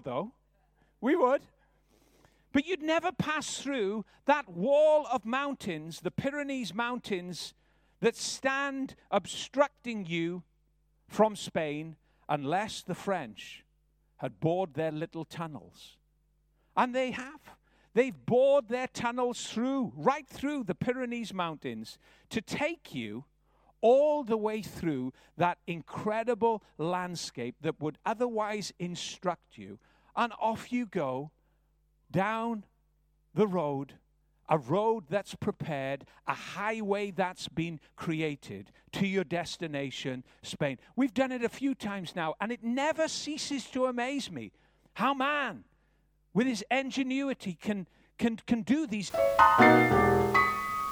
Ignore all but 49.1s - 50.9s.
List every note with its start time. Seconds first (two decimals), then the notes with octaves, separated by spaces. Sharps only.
49.14 C#5 E5
49.39 A5 A#5 C6 D#6 F#6
49.58 B2 A#3 D#4 D#6 A6 C7
49.91 E1 G4
50.34 C#6 D#6 B6